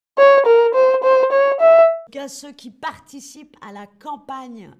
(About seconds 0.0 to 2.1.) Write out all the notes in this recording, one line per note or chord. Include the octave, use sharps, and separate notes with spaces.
C#5
A#4
C5
C5
C#5
E5